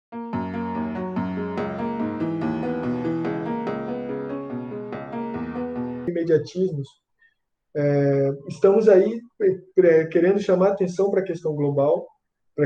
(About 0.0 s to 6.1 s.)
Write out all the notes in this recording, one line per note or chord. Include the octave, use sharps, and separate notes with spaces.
A#3
F#2
A#3
D#2
F#3
F#2
G#3
C#2
A#3
G#2
E3
D#2
B3
B2
E3
C#2
A#3
C#2
B3
C#3
C#4
B2
G#3
C#2
A#3
E2
B3
B2